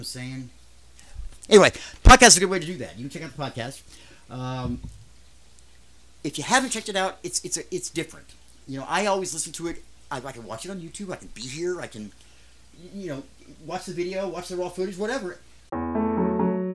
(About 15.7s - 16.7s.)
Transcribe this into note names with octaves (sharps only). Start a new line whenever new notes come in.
E2
A3
F#3
F#3